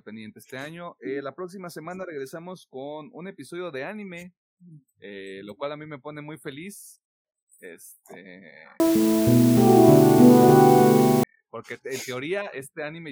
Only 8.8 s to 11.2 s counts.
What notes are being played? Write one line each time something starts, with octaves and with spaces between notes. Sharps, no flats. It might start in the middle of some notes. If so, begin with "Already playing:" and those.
Already playing: E4
A3
B2
A3 G4
F#4
E4
D3 D4
A3 B3
F#4
D3 G4
A3